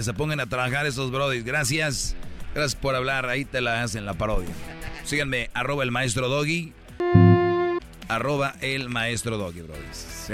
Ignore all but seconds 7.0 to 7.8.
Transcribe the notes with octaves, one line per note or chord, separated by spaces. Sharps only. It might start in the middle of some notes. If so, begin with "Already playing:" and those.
Already playing: F4
G#2 F3 C4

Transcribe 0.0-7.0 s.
se pongan a trabajar esos brodis. Gracias. Gracias por hablar. Ahí te la hacen la parodia. Síganme arroba el maestro doggy